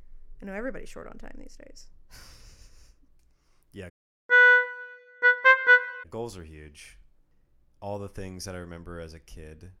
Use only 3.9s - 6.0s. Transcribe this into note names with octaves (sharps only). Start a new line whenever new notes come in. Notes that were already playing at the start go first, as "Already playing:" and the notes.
B4
B4
C5
B4